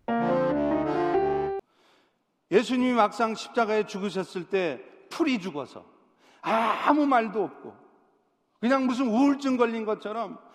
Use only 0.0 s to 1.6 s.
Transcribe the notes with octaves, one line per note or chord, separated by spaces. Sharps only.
A#3
D3 F3
C4
D2 D4
D#4
D3 F3
F4
D2 G4